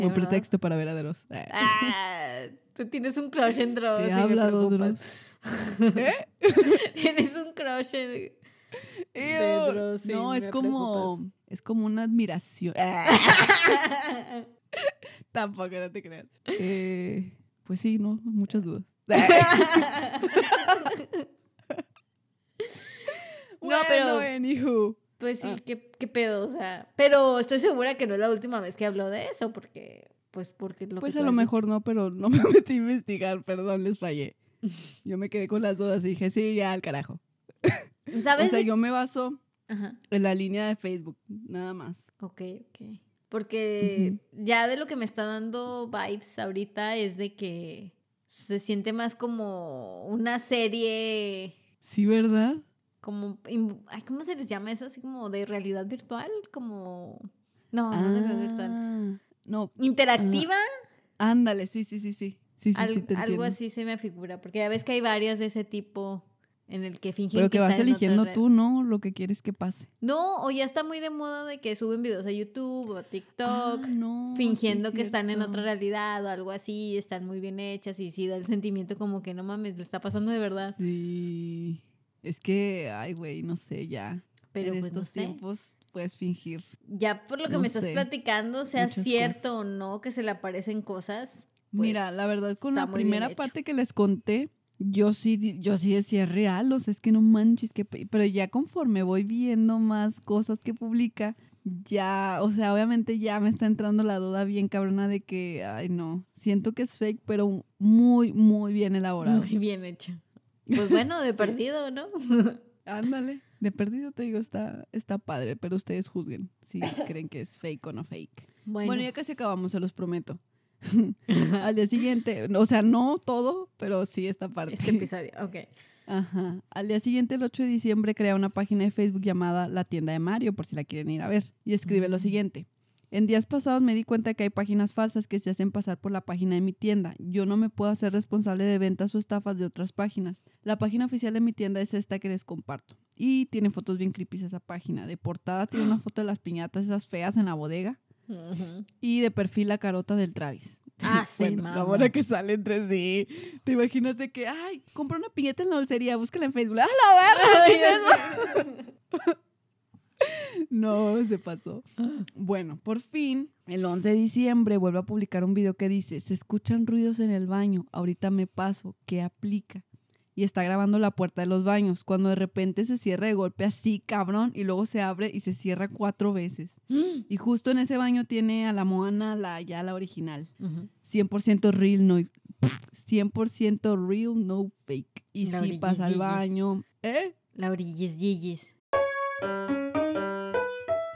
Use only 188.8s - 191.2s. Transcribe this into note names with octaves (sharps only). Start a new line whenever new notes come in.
C#5
G3
C#4
D#4
G3
B4
E5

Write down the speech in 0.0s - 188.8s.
¿verdad? pretexto para ver a Dross. Ah. Ah, tú tienes un crush en Dross. Te me hablado. Dross. ¿Eh? Tienes un crush en... Ew. Dross, no, es como, preocupas. es como una admiración. Tampoco, no te creas. Eh, pues sí, no, muchas dudas. No, pero- Bueno, anywho. Pues sí, Ah. ¿qué, qué pedo, o sea. Pero estoy segura que no es la última vez que habló de eso, porque, pues, porque lo Pues que a lo mejor no, pero no me metí a investigar, perdón, les fallé. Yo me quedé con las dudas y dije, sí, ya al carajo. ¿Sabes? O sea, yo me baso Ajá, en la línea de Facebook, nada más. ok, ok. Porque ya de lo que me está dando vibes ahorita es de que se siente más como una serie, Sí, ¿verdad? Como, ay, ¿cómo se les llama eso? Así como de realidad virtual, como... No, no de realidad virtual. Ah, No, Interactiva, ándale, sí, sí, sí, sí. Sí, sí, al- sí, te algo así se me figura, porque ya ves que hay varias de ese tipo en el que fingen Pero que vas eligiendo tú, ¿no? Lo que quieres que pase. No, o ya está muy de moda de que suben videos a YouTube o a TikTok. Ah, no, sí fingiendo es que están en otra realidad o algo así, están muy bien hechas y sí da el sentimiento como que no mames, le está pasando de verdad. Sí. Es que, ay, güey, no sé, ya. Pero en pues no estos sé. tiempos puedes fingir. Ya por lo que no me estás platicando, sea muchas cierto o no que se le aparecen cosas. pues, Mira, la verdad, con la primera parte que les conté, yo sí, yo sí decía es real, o sea, es que no manches, que, pe-". pero ya conforme voy viendo más cosas que publica, ya, o sea, obviamente ya me está entrando la duda bien cabrona de que, ay, no, siento que es fake, pero muy, muy bien elaborado. Muy bien hecho. Pues bueno, de perdido, ¿no? Ándale, de perdido te digo, está, está padre, pero ustedes juzguen si creen que es fake o no fake. Bueno, Bueno, ya casi acabamos, se los prometo. Al día siguiente, o sea, no todo, pero sí esta parte. este episodio, ok. Ajá. Al día siguiente, el 8 de diciembre, crea una página de Facebook llamada La Tienda de Mario, por si la quieren ir a ver. Y escribe lo Mm. siguiente. En días pasados me di cuenta que hay páginas falsas que se hacen pasar por la página de mi tienda. Yo no me puedo hacer responsable de ventas o estafas de otras páginas. La página oficial de mi tienda es esta que les comparto. Y tiene fotos bien creepy esa página. De portada tiene una foto de las piñatas esas feas en la bodega. Y de perfil la carota del Travis. Ah, bueno, la mamó. hora que sale entre sí. ¿Te imaginas de que, ay, compré una piñata en la dulcería, búscala en Facebook? ¡Ah, la verga! no, se pasó. Bueno, por fin, el 11 de diciembre vuelve a publicar un video que dice, se escuchan ruidos en el baño, ahorita me paso, ¿qué aplica? Y está grabando la puerta de los baños, cuando de repente se cierra de golpe así, cabrón, y luego se abre y se cierra cuatro veces. Y justo en ese baño tiene a la Moana, la, ya la original. Ujú. 100% real, no 100% real, no fake. Y La si pasa al baño, ¿eh? La orillis.